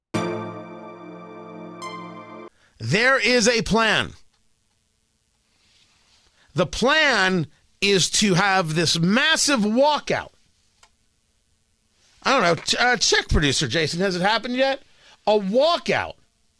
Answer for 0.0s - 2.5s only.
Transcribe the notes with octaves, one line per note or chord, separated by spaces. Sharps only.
A2 F3 A3 D#4 D6
C6